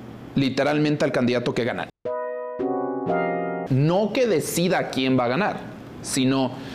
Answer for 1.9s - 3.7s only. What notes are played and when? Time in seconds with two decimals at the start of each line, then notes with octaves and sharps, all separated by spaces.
2.05 B4 D#5
2.59 C4 C#4 F#4 G4
3.06 F3 G4 A#4 D#5 F5